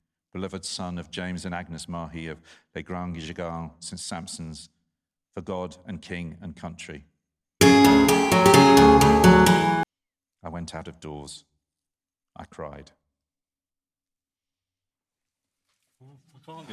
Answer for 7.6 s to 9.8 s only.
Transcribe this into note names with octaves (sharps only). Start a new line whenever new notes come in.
C#3 G#4
D2
D2 G4
F#3
G4
C#3 G#4
D2
D2
F#3
E3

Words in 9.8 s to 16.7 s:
I went out of doors. I cried. I can't go.